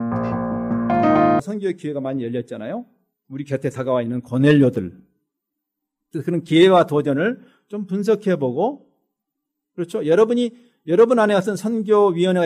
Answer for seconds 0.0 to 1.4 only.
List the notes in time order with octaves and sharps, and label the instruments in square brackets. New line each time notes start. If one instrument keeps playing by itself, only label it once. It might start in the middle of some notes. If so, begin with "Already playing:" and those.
Already playing: [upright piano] A#2
A#1
A#1
A#2
A#2
G#1 F4
D#4
D#3
F4